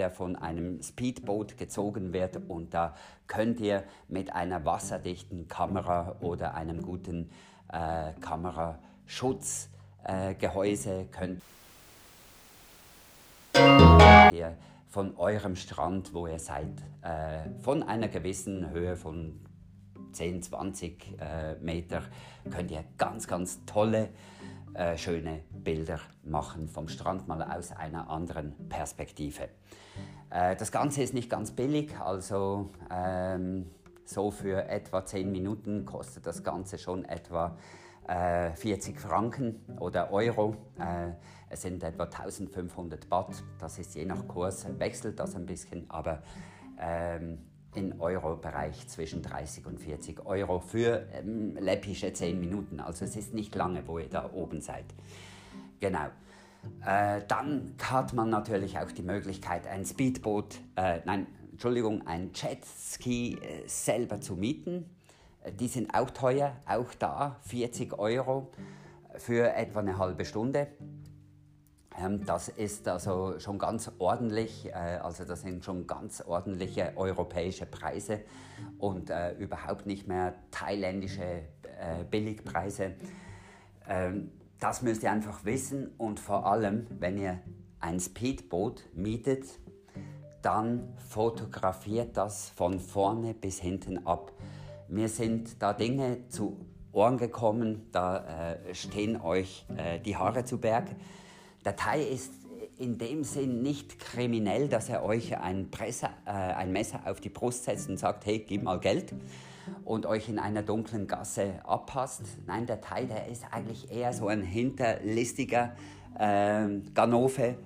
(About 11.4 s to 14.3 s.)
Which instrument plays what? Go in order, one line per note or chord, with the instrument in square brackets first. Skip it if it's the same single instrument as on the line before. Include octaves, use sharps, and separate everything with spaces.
[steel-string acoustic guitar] C#3 A#4 C5
[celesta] A#5 D#6 F7
[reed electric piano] E2 [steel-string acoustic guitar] F4 [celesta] G#4 E5 C#6
[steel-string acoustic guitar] G#4 A#4 F#5 [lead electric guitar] D#5 G#5 [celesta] C#6
[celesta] A5 D6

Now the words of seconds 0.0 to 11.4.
der von einem Speedboot gezogen wird und da könnt ihr mit einer wasserdichten Kamera oder einem guten äh, Kameraschutzgehäuse äh, könnt